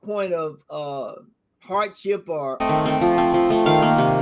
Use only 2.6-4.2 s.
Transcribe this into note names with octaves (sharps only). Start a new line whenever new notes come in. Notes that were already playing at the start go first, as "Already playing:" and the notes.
Already playing: A3 C4 D#5
D#3
A3 C4
F3
C4
F3
A3 C4
D#3 F5
A#3
C3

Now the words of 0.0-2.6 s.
point of uh, hardship or